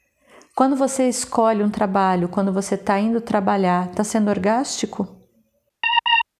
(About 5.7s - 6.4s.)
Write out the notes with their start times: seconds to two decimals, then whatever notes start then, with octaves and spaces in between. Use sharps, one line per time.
5.83 A#5
6.06 A#5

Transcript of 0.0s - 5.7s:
Quando você escolhe um trabalho, quando você está indo trabalhar, está sendo orgástico?